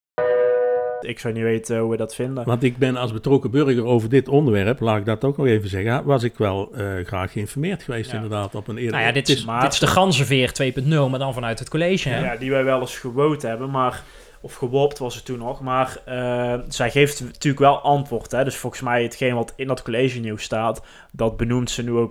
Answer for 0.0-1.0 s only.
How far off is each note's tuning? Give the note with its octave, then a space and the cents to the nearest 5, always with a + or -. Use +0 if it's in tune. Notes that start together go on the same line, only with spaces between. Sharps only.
B4 +0 D#5 -35 F#5 -25